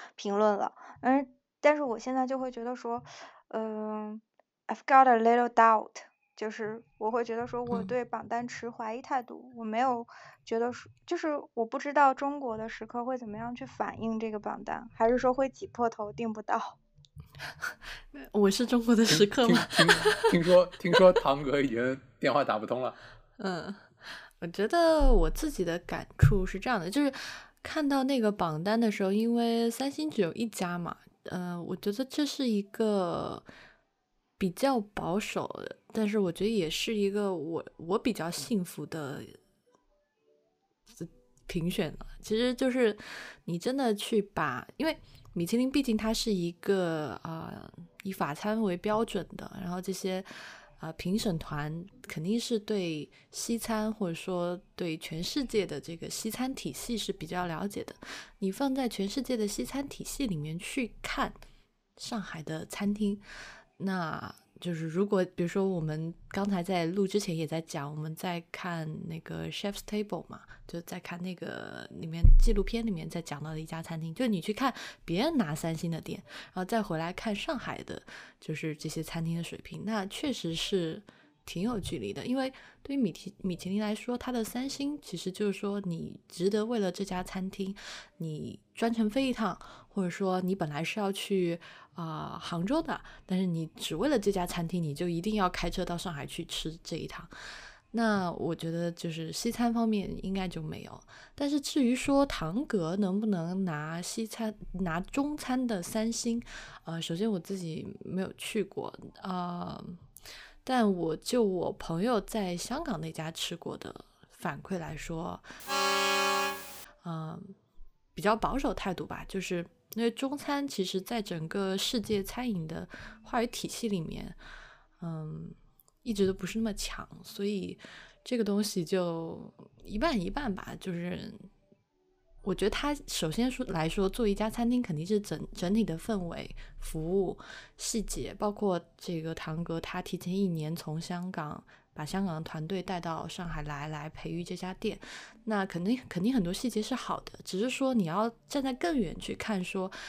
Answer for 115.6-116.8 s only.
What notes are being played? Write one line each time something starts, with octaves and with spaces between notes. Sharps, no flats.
G3 C#4 G#5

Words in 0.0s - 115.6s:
评论了。嗯，但是我现在就会觉得说，嗯，I've got a little doubt，就是我会觉得说我对榜单持怀疑态度，我没有觉得说，就是我不知道中国的食客会怎么样去反映这个榜单，还是说会挤破头订不到。我是中国的食客吗？听听说听说堂哥已经电话打不通了。嗯，我觉得我自己的感触是这样的，就是看到那个榜单的时候，因为三星只有一家嘛，嗯，我觉得这是一个比较保守的，但是我觉得也是一个我我比较幸福的评选了。其实就是你真的去把，因为。米其林毕竟它是一个啊以法餐为标准的，然后这些啊评审团肯定是对西餐或者说对全世界的这个西餐体系是比较了解的。你放在全世界的西餐体系里面去看上海的餐厅，那 就是如果比如说我们刚才在录之前也在讲，我们在看那个 Chef's Table 嘛，就在看那个里面纪录片里面在讲到的一家餐厅，就你去看 别人拿三星的店，然后再回来看上海的，就是这些餐厅的水平，那确实是。挺有距离的，因为对于米其米其林来说，它的三星其实就是说你值得为了这家餐厅，你专程飞一趟，或者说你本来是要去啊杭州的，但是你只为了这家餐厅，你就一定要开车到上海去吃这一趟。那我觉得就是西餐方面应该就没有，但是至于说唐格能不能拿西餐拿中餐的三星，呃，首先我自己没有去过，呃。但我就我朋友在香港那家吃过的反馈来说，